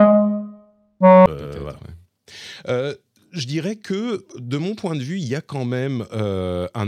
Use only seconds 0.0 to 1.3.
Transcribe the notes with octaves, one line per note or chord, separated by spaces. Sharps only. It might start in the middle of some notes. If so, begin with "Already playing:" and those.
Already playing: G#3
F#3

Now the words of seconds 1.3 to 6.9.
Euh, voilà. euh, je dirais que, de mon point de vue, il y a quand même euh, un